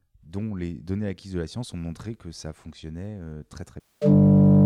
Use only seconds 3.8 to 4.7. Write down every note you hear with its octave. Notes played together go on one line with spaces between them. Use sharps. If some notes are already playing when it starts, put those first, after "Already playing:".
G2 D3 G3